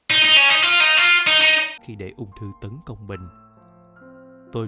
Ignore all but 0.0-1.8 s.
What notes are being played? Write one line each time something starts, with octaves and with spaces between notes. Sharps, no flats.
D#4
D#4
C#4
D#4
F4
D#4
F4
D#4
D#4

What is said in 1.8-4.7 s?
khi để ung thư tấn công mình. Tôi